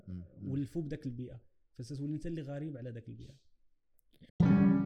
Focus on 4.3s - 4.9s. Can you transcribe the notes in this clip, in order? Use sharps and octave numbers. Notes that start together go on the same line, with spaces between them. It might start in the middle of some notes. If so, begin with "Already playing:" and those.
D3 F3 G3 C#4